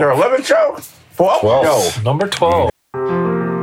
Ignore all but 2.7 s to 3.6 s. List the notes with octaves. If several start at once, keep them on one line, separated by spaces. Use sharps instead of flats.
C3
F3
A#3
C3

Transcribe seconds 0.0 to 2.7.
Our 11th show? 12th 12th. show. Number 12.